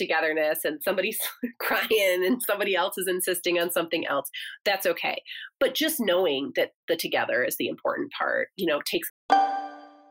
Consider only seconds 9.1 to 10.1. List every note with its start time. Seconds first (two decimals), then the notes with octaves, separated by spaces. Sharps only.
9.30 D4 G5